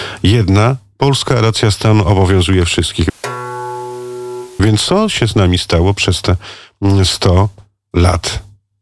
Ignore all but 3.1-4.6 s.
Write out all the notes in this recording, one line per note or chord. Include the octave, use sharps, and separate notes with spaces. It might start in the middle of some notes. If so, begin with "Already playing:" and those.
B2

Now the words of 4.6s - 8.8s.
Więc co się z nami stało przez te 100 lat?